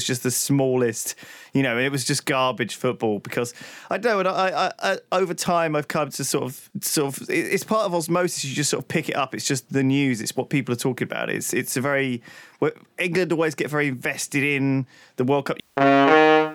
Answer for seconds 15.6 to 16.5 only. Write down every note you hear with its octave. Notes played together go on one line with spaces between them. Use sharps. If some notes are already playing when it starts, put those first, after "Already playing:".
C#3
D#3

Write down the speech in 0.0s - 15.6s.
just the smallest, you know, and it was just garbage football because I know. And I, I, I over time I've come to sort of sort of it's part of osmosis. You just sort of pick it up. It's just the news. It's what people are talking about. It's it's a very England always get very invested in the World Cup.